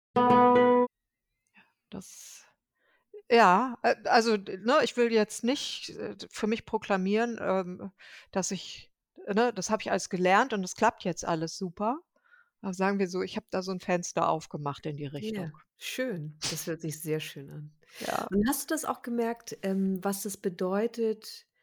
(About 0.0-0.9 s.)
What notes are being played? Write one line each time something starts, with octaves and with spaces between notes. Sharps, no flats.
B3
B3
B4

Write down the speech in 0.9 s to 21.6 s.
Das ja, äh, also ne, ich will jetzt nicht äh, für mich proklamieren, ähm, dass ich, ne, das habe ich alles gelernt und es klappt jetzt alles super. Aber sagen wir so, ich habe da so ein Fenster aufgemacht in die Ja, Richtung. schön. Das hört sich sehr schön an. Ja. Und hast du das auch gemerkt, ähm, was das bedeutet